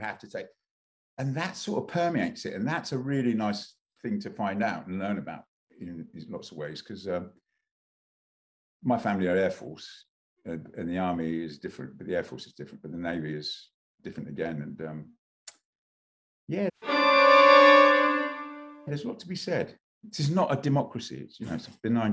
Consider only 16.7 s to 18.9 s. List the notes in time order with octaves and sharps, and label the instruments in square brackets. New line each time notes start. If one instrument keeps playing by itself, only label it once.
[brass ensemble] C#4 C5 [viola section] D4 [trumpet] C#5 [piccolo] D6